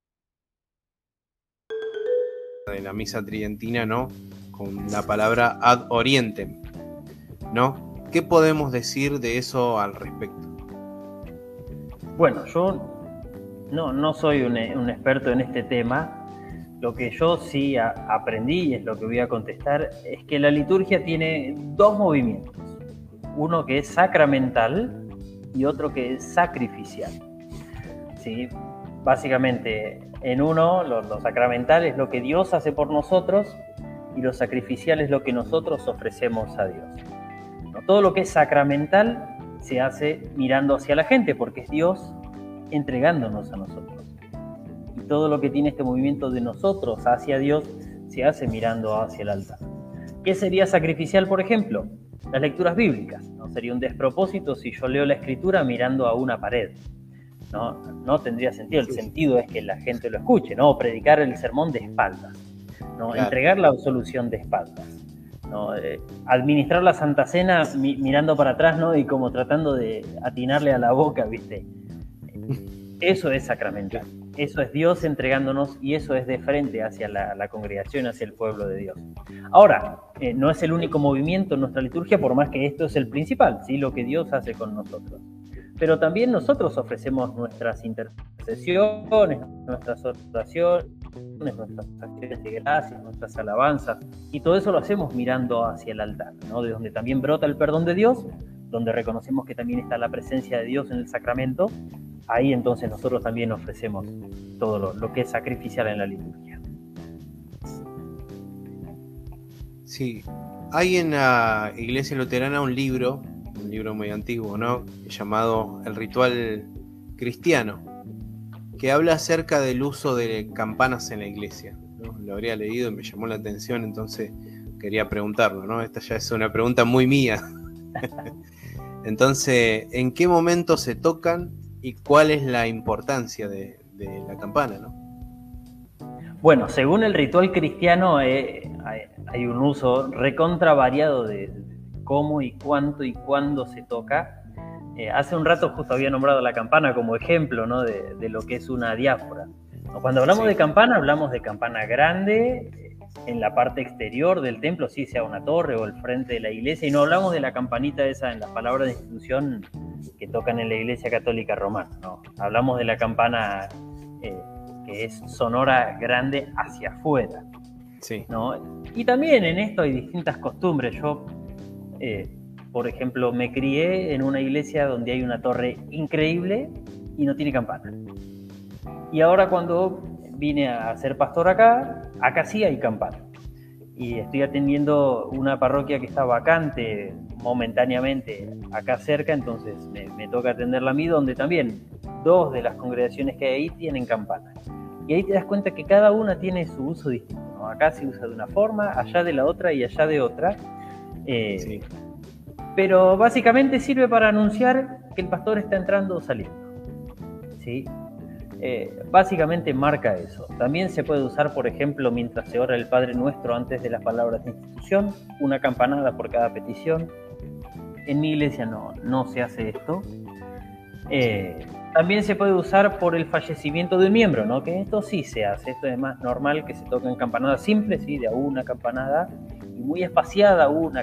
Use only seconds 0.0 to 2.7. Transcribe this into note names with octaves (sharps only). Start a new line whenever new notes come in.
A4
A4
G#4
B4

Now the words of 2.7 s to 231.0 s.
de la misa tridentina, ¿no? Con la palabra ad orientem, ¿no? ¿Qué podemos decir de eso al respecto? Bueno, yo no, no soy un, experto en este tema. Lo que yo sí aprendí, y es lo que voy a contestar, es que la liturgia tiene dos movimientos. Uno que es sacramental y otro que es sacrificial. ¿Sí? Básicamente, en uno, lo, sacramental es lo que Dios hace por nosotros y lo sacrificial es lo que nosotros ofrecemos a Dios. Todo lo que es sacramental se hace mirando hacia la gente porque es Dios entregándonos a nosotros. Y todo lo que tiene este movimiento de nosotros hacia Dios se hace mirando hacia el altar. ¿Qué sería sacrificial, por ejemplo? Las lecturas bíblicas. No sería un despropósito si yo leo la escritura mirando a una pared. No, no tendría sentido. El sentido es que la gente lo escuche, ¿no? Predicar el sermón de espaldas. ¿no? Entregar la absolución de espaldas. ¿no? Eh, administrar la Santa Cena mirando para atrás, ¿no? Y como tratando de atinarle a la boca, ¿viste? Eso es sacramental. Eso es Dios entregándonos y eso es de frente hacia la, congregación, hacia el pueblo de Dios. Ahora, eh, no es el único movimiento en nuestra liturgia, por más que esto es el principal, ¿sí? lo que Dios hace con nosotros. Pero también nosotros ofrecemos nuestras intercesiones, nuestras oraciones, nuestras acciones de gracias, nuestras alabanzas, y todo eso lo hacemos mirando hacia el altar, ¿no? de donde también brota el perdón de Dios, donde reconocemos que también está la presencia de Dios en el sacramento, ahí entonces nosotros también ofrecemos todo lo, que es sacrificial en la liturgia. Sí, hay en la iglesia luterana un libro, un libro muy antiguo, ¿no? Llamado El ritual cristiano, que habla acerca del uso de campanas en la iglesia. Lo habría leído y me llamó la atención, entonces quería preguntarlo, ¿no? Esta ya es una pregunta muy mía. Entonces, ¿en qué momento se tocan y cuál es la importancia de, la campana, ¿no? Bueno, según el ritual cristiano eh, hay, un uso recontra variado de, cómo y cuánto y cuándo se toca. Eh, hace un rato justo había nombrado la campana como ejemplo ¿no? de, lo que es una diáfora. Cuando hablamos de campana, hablamos de campana grande, en la parte exterior del templo, sí sea una torre o el frente de la iglesia, y no hablamos de la campanita esa en las palabras de institución que tocan en la iglesia católica romana, no. Hablamos de la campana eh, que es sonora grande hacia afuera. Sí. ¿no? Y también en esto hay distintas costumbres. Yo, eh, por ejemplo, me crié en una iglesia donde hay una torre increíble y no tiene campana. Y ahora cuando vine a ser pastor acá, acá sí hay campana. Y estoy atendiendo una parroquia que está vacante momentáneamente acá cerca, entonces me, toca atenderla a mí, donde también dos de las congregaciones que hay ahí tienen campana. Y ahí te das cuenta que cada una tiene su uso distinto. Acá se usa de una forma, allá de la otra y allá de otra. Eh, pero básicamente sirve para anunciar que el pastor está entrando o saliendo. ¿sí? Eh, básicamente marca eso. También se puede usar, por ejemplo, mientras se ora el Padre Nuestro antes de las palabras de institución, una campanada por cada petición. En mi iglesia no, no se hace esto. Eh, también se puede usar por el fallecimiento de un miembro, ¿no? Que esto sí se hace, esto es más normal que se toquen campanadas simples, ¿sí? De una campanada y muy espaciada una